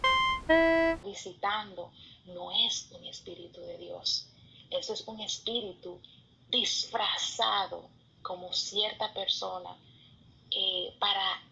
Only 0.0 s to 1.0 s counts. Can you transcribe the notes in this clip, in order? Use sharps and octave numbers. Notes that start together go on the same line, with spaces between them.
C6
E4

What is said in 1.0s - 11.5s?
visitando no es un espíritu de Dios, eso es un espíritu disfrazado como cierta persona eh, para